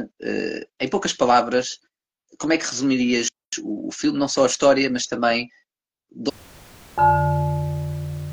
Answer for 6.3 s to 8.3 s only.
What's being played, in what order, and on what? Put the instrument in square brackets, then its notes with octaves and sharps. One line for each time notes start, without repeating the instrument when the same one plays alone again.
[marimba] F2 D3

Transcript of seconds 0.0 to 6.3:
uh, em poucas palavras, como é que resumirias o filme, não só a história, mas também de